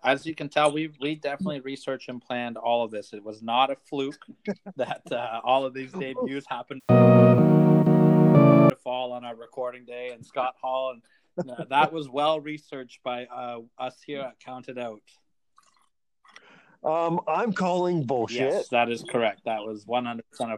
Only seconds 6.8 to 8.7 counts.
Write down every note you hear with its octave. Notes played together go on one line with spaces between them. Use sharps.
B2 F#3 A#3 D#5
D#3 F#3 A#3
D#3 F#3 A#3
C#3 E3 A3 D5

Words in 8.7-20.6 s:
to fall on our recording day, and Scott Hall, and uh, that was well researched by uh, us here at Counted Out. Um, I'm calling bullshit. Yes, that is correct. That was 100% a